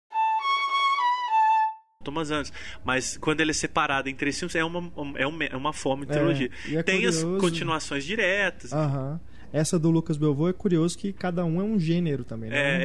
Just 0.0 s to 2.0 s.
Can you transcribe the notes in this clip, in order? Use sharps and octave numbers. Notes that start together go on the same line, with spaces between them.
A5
C#6
C#6
B5
A5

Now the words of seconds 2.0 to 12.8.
Thomas Anderson, mas quando ele é separado em três filmes é uma, é uma, é uma forma de é, trilogia. É, Tem curioso... as continuações diretas. Aham. Essa do Lucas Belvaux é curioso que cada um é um gênero também, né?